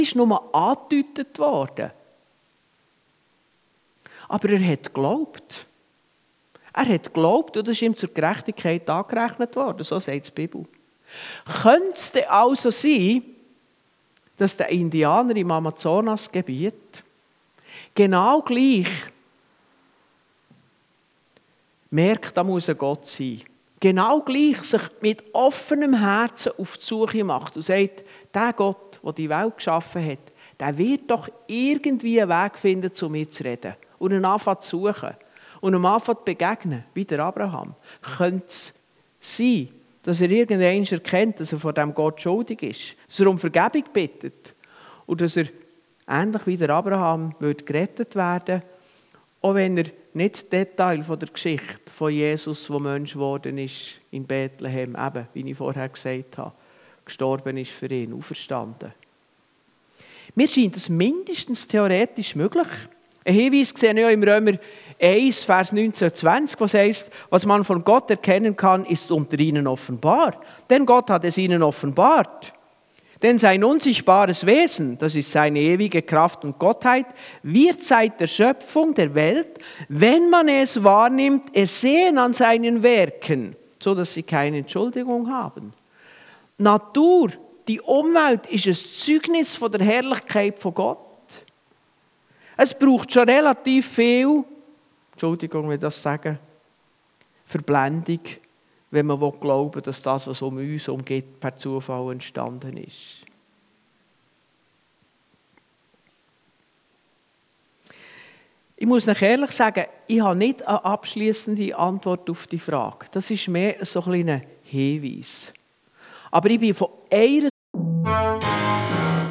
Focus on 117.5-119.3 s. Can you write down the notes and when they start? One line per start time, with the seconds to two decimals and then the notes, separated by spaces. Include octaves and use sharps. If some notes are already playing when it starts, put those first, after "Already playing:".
117.74 E3
118.05 F2 A3
118.42 A2 G#3 D#4 F#4 G#4 C5 D#5
118.89 F#2 C3 D#3 E3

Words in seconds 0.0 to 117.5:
ist nur angedeutet worden. Aber er hat geglaubt. Er hat geglaubt und das ist ihm zur Gerechtigkeit angerechnet worden, so sagt die Bibel. Könnte es denn also sein, dass der Indianer im Amazonasgebiet genau gleich merkt, da muss ein Gott sein. Genau gleich sich mit offenem Herzen auf die Suche macht und sagt, der Gott, der die Welt geschaffen hat, der wird doch irgendwie einen Weg finden, zu mir zu reden und einen Anfang zu suchen und einem Anfang zu begegnen, wie der Abraham. Könnte es sein, dass er irgendwann erkennt, dass er vor dem Gott schuldig ist, dass er um Vergebung bittet und dass er, ähnlich wie der Abraham, wird gerettet werden auch wenn er nicht Detail von der Geschichte von Jesus, der Mensch geworden ist in Bethlehem, eben, wie ich vorher gesagt habe, gestorben ist für ihn, auferstanden. Mir scheint es mindestens theoretisch möglich. Ein Hinweis sehen wir ja im Römer 1, Vers 19, 20, was heißt, was man von Gott erkennen kann, ist unter ihnen offenbar. Denn Gott hat es ihnen offenbart. Denn sein unsichtbares Wesen, das ist seine ewige Kraft und Gottheit, wird seit der Schöpfung der Welt, wenn man es wahrnimmt, ersehen an seinen Werken, so dass sie keine Entschuldigung haben. Natur, die Umwelt ist ein Zeugnis von der Herrlichkeit von Gott. Es braucht schon relativ viel, Entschuldigung, wenn ich das sage, Verblendung, wenn man glauben will, dass das, was um uns umgeht, per Zufall entstanden ist. Ich muss euch ehrlich sagen, ich habe nicht eine abschließende Antwort auf die Frage. Das ist mehr so ein kleiner Hinweis. Aber ich bin von einer